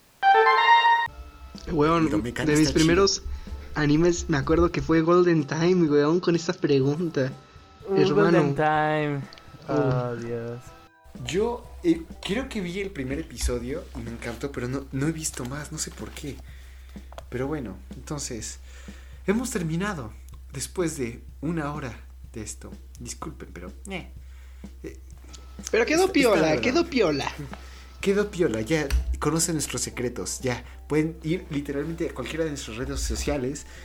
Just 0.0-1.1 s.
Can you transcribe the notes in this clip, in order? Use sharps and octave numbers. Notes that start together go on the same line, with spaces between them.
G5
A4
C6
A#5